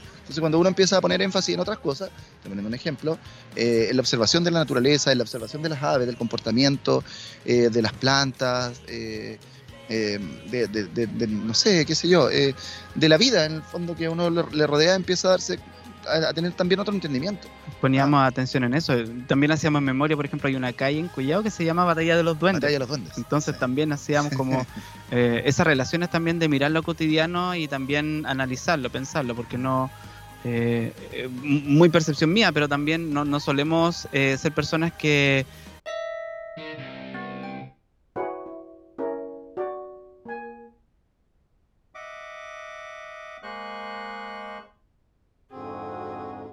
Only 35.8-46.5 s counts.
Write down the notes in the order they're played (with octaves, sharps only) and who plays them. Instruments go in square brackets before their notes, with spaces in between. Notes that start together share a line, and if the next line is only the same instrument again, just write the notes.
[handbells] D#5 E5 B6
[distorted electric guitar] D#3
C2
[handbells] B3
G5
[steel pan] E4 F#4 G#4 B4 C#5 F#5
E4
C#4 E4 G#4 A#4
F#4 D5
A#3 G#5
[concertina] D#5 E5 F#5 D6
G#3 A#3 C5 D#5 C#6 F#6
[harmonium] F2 G#2 D3 [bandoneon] C4 [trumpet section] F#4 [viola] G#4